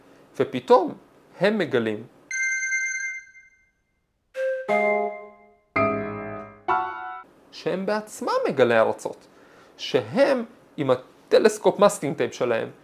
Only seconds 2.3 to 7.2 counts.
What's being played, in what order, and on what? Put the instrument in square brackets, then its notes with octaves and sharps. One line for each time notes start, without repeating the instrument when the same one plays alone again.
[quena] G6 [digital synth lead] C7
[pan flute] C5
[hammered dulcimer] G#3 [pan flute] F5
[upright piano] A1 G#2 E5 D#6 C7 D7
F#5 A5 B5 C#6 E6 F6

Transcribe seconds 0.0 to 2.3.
ופתאום הם מגלים